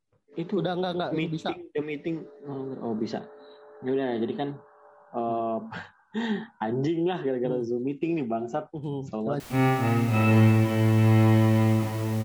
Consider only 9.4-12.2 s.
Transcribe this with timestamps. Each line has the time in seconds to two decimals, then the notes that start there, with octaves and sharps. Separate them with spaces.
9.51 C3
9.80 A#2
10.10 A2
10.67 A2
11.83 A2